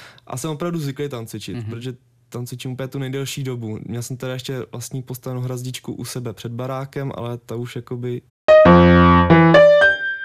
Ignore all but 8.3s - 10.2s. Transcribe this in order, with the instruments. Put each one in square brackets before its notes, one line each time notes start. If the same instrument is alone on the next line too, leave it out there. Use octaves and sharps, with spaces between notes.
[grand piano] D#5
F2
E3
D5
G6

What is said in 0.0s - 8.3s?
A jsem opravdu zvyklý tam cvičit, mm-hmm. protože tam cvičím úplně tu nejdelší dobu. Měl jsem teda ještě vlastní postavenou hrazdičku u sebe před barákem, ale ta už jakoby